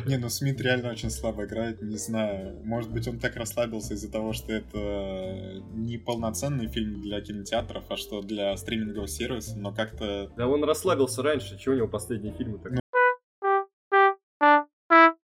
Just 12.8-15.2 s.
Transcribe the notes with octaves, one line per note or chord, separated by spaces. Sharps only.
B4
G4
G4
D4
E4